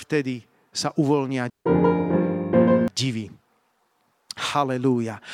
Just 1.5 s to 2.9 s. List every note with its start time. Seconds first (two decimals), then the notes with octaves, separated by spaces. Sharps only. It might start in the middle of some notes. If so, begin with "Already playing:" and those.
1.65 F2 D3 F3 A#4
1.75 G#4
1.84 A#4
2.10 G2 F3
2.53 A#2 F3 C5
2.67 C5